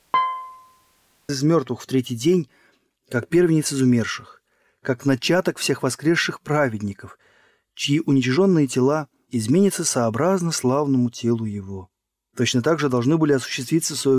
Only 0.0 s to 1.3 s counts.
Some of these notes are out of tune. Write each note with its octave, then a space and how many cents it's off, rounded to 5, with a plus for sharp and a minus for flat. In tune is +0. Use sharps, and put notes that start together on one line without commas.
C6 -25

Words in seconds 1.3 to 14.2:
из мертвых в третий день, как первенец из умерших, как начаток всех воскресших праведников, чьи уничиженные тела изменятся сообразно славному телу Его. Точно так же должны были осуществиться в свое